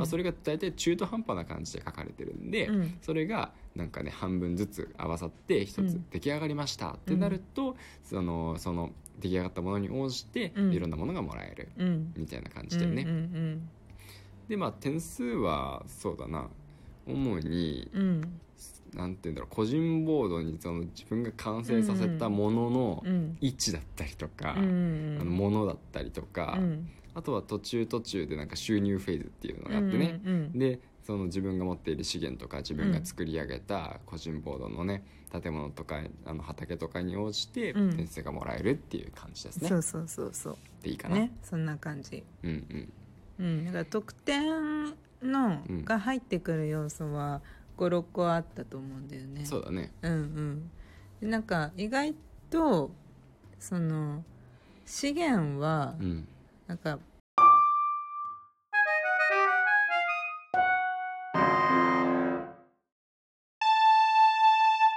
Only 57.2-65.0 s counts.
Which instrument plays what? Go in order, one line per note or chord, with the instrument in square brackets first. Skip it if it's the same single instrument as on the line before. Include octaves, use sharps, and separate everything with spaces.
[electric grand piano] D6
[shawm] G#5
D#5
F#5
D#5
G4
F#5
G#5
F5
D#6
[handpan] F#5
[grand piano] G#1 C#2 [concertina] D#5 C6
[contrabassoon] F2
[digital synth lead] A5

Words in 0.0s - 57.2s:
まあ、それが大体中途半端な感じで描かれてるんで、うん。それがなんかね半分ずつ合わさって一つうん。出来上がりましたってなると、そのその出来上がったものに応じてうん。いろんなものがもらえるうん。みたいな感じだよね。うんうん。でまあ点数はそうだな主にうん。うんなんて言うんだろう個人ボードにその自分が完成させたもののうん。位置だったりとか、うんあのものだったりとか、うん。あとは途中途中でなんか収入フェーズっていうのがあってね、うんうんでその自分が持っている資源とか自分が作り上げた個人ボードのね建物とかあの畑とかに応じてうん。点数がもらえるっていう感じですね。そうそうそうそう。でいいかな、ねそんな感じ。うんうん。うん。だから得点のうん。が入ってくる要素は 56個あったと思うんだよね。そうだね。うんうん。でなんか意外とその資源はうん。なんか